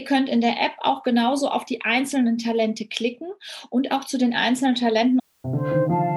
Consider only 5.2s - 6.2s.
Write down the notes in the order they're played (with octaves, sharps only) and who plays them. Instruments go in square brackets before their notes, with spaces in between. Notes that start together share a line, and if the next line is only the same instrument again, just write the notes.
[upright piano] C3
[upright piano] D3 [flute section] C5
[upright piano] D#3
[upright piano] F3 [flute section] F5 A5